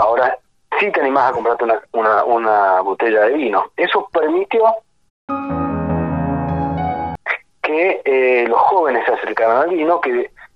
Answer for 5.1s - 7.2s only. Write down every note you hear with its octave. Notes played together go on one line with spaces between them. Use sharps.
C#4 D#6
E2
G#3
E2
C#3
C#4
E2 G#5
E2
F#5
E2